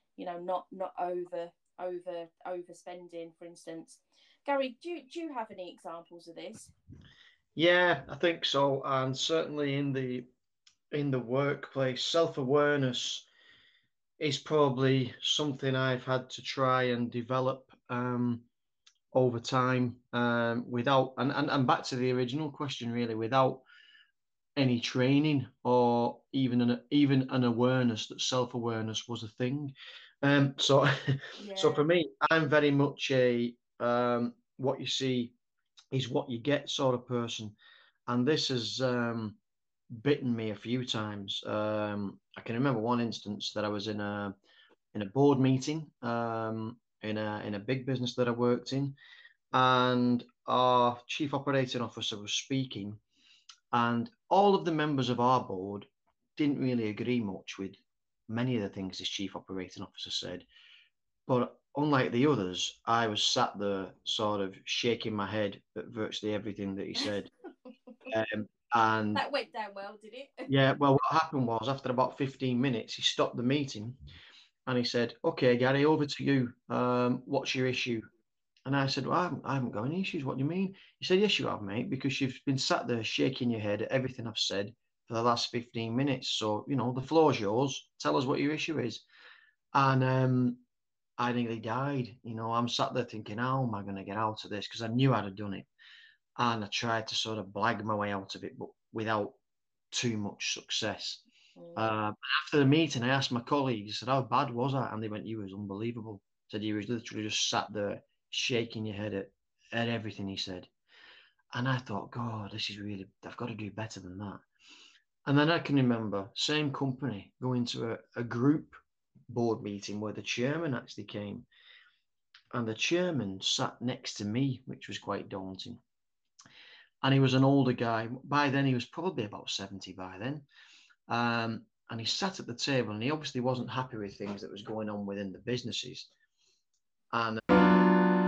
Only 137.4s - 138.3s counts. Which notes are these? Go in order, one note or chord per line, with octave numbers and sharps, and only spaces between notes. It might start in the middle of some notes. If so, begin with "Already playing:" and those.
F#3 B3 D4 F4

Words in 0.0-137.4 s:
you know not not over over overspending for instance. Gary do, do you have any examples of this? Yeah i think so. And certainly in the in the workplace self-awareness is probably something I've had to try and develop um, over time um, without, and, and, and back to the original question, really, without any training or even an even an awareness that self awareness was a thing. Um, so, yeah. so for me, I'm very much a um, what you see is what you get sort of person, and this has um, bitten me a few times. Um, I can remember one instance that I was in a in a board meeting um, in a in a big business that I worked in, and our chief operating officer was speaking and all of the members of our board didn't really agree much with many of the things this chief operating officer said. But unlike the others, I was sat there sort of shaking my head at virtually everything that he said. um, and that went down well, did it? yeah, well, what happened was after about 15 minutes, he stopped the meeting and he said, Okay, Gary, over to you. Um, what's your issue? And I said, well, I haven't, I haven't got any issues. What do you mean? He said, Yes, you have, mate, because you've been sat there shaking your head at everything I've said for the last 15 minutes. So, you know, the floor's yours. Tell us what your issue is. And um, I nearly died. You know, I'm sat there thinking, How am I going to get out of this? Because I knew I'd have done it. And I tried to sort of blag my way out of it, but without too much success. Mm. Uh, after the meeting, I asked my colleagues, I said, How bad was I? And they went, You was unbelievable. I said, You was literally just sat there shaking your head at, at everything he said. And I thought, God, this is really, I've got to do better than that. And then I can remember, same company, going to a, a group board meeting where the chairman actually came. And the chairman sat next to me, which was quite daunting. And he was an older guy. By then, he was probably about 70 by then. Um, and he sat at the table and he obviously wasn't happy with things that was going on within the businesses and